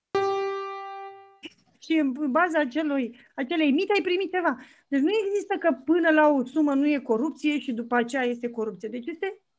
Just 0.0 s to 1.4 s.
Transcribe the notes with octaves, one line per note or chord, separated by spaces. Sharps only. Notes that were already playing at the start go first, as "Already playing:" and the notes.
G4